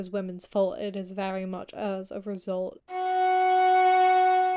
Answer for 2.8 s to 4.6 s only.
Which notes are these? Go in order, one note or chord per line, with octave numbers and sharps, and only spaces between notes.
F#4